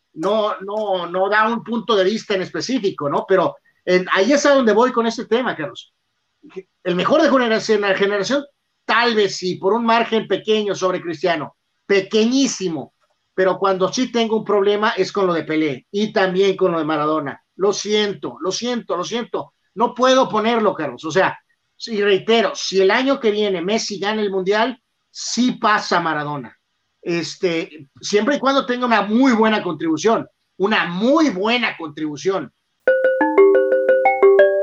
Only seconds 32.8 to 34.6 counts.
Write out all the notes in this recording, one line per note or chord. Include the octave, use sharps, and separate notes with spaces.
C5
C5
D#4
G4
C5
C5
C5
G5
G4
D5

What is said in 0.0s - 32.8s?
no, no, no da un punto de vista en específico, ¿no? Pero ahí es a donde voy con este tema, Carlos. El mejor de generación, la generación, tal vez sí, por un margen pequeño sobre Cristiano, pequeñísimo, pero cuando sí tengo un problema es con lo de Pelé y también con lo de Maradona. Lo siento, lo siento, lo siento. No puedo ponerlo, Carlos. O sea, y reitero, si el año que viene Messi gana el Mundial, sí pasa Maradona este, siempre y cuando tenga una muy buena contribución, una muy buena contribución,